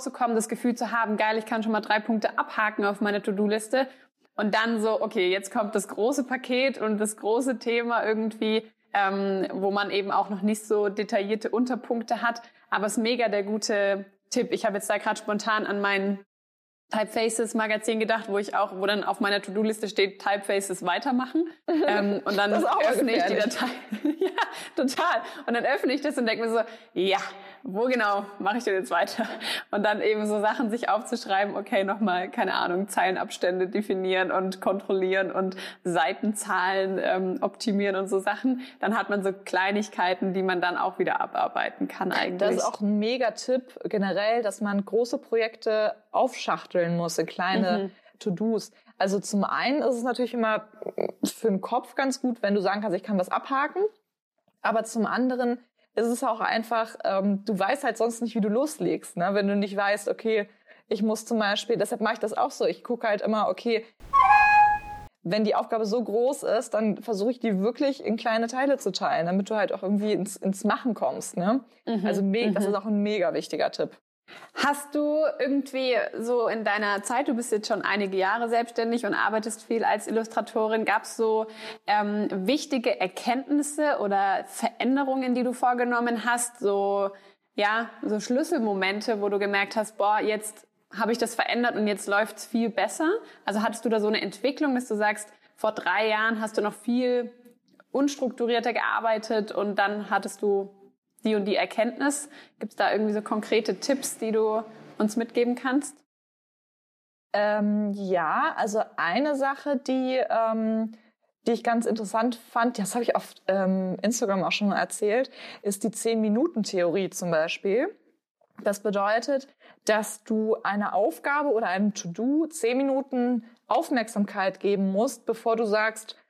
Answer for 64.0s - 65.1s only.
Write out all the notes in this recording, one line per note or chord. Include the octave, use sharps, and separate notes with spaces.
C#6
C6
G5
G#5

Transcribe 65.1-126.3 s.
wenn die Aufgabe so groß ist, dann versuche ich die wirklich in kleine Teile zu teilen, damit du halt auch irgendwie ins, ins Machen kommst. Ne? Mhm, also das mhm. ist auch ein mega wichtiger Tipp. Hast du irgendwie so in deiner Zeit, du bist jetzt schon einige Jahre selbstständig und arbeitest viel als Illustratorin, gab es so ähm, wichtige Erkenntnisse oder Veränderungen, die du vorgenommen hast, so ja, so Schlüsselmomente, wo du gemerkt hast, boah, jetzt habe ich das verändert und jetzt läuft's viel besser? Also hattest du da so eine Entwicklung, dass du sagst, vor drei Jahren hast du noch viel unstrukturierter gearbeitet und dann hattest du die und die Erkenntnis. Gibt es da irgendwie so konkrete Tipps, die du uns mitgeben kannst? Ähm, ja, also eine Sache, die, ähm, die ich ganz interessant fand, das habe ich auf ähm, Instagram auch schon mal erzählt, ist die 10-Minuten-Theorie zum Beispiel. Das bedeutet, dass du einer Aufgabe oder einem To-Do 10 Minuten Aufmerksamkeit geben musst, bevor du sagst,